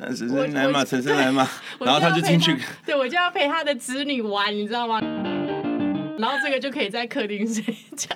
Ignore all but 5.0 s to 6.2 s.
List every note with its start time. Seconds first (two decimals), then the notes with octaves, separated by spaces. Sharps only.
5.01 A#3 D#4
5.17 G3
5.25 D4 F4
5.32 D3
5.48 D3 D#4 G4
5.63 A#3 D4 F4
5.79 G3 D4
5.95 D3 D#4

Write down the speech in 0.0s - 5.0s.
婶婶来嘛，婶婶来嘛。”然后他就进去，对我就要陪他的子女玩，你知道吗？